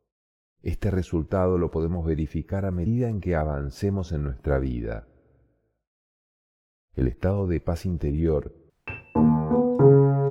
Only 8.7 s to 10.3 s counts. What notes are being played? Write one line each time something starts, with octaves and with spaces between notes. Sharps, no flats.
E7
D#2
B3
C#3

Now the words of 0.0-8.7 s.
Este resultado lo podemos verificar a medida en que avancemos en nuestra vida. El estado de paz interior